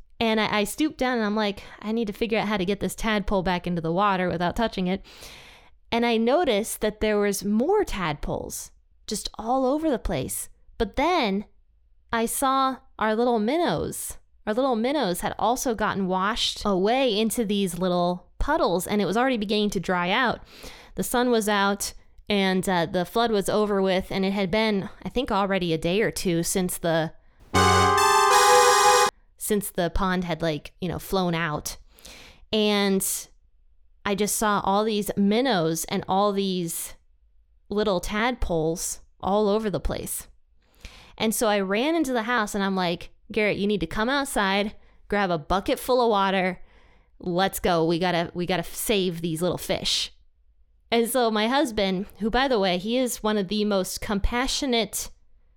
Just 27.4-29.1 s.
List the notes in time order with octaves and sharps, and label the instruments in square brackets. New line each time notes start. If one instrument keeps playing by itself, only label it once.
[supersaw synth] F#2 F#5 [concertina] G4 G#4 C6
[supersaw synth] A5
B4 G#5 A#6